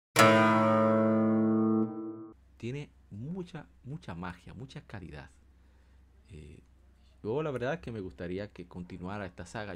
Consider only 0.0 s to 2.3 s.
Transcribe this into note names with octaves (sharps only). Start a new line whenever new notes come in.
A2 D#3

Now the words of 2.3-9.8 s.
tiene mucha, mucha magia, mucha calidad. Eh, yo la verdad que me gustaría que continuara esta saga.